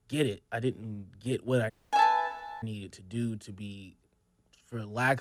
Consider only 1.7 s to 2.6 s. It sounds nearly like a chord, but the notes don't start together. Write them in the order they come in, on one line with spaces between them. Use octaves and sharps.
G#5 E5 A5 B4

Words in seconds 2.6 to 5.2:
needed to do to be, for lack